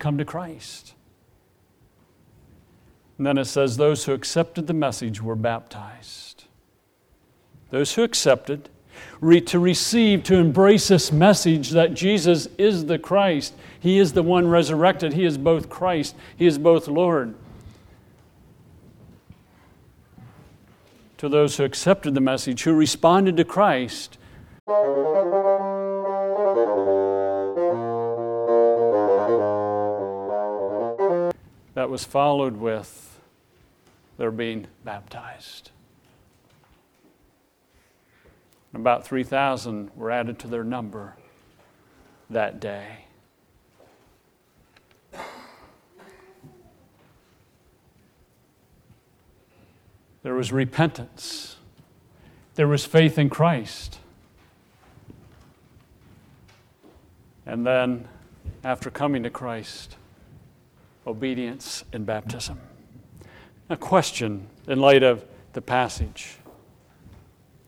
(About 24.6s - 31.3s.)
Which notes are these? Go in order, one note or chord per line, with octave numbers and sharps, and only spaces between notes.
G#3
C#3
C#3
D#3
G3
F3
G3
G3
G3
G3
G#3
G3
A#2
G#2
G2
G2
F3
A#2
A#2
A#2
A#2
G#2
G2
G#2
A#2
G#2
G2
G#2
G2
G#2
A#2
G3
F3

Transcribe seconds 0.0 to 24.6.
come to Christ. And then it says, Those who accepted the message were baptized. Those who accepted, re- to receive, to embrace this message that Jesus is the Christ. He is the one resurrected. He is both Christ, He is both Lord. To those who accepted the message, who responded to Christ,